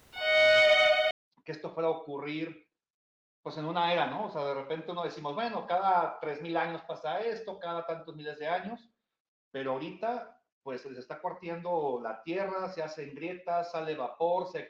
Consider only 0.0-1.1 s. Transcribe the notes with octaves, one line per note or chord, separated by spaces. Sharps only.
D#5 F#5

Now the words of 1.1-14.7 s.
que esto fuera a ocurrir pues en una era, ¿no? O sea, de repente uno decimos, bueno, cada 3.000 años pasa esto, cada tantos miles de años, pero ahorita pues se les está cuarteando la tierra, se hacen grietas, sale vapor, se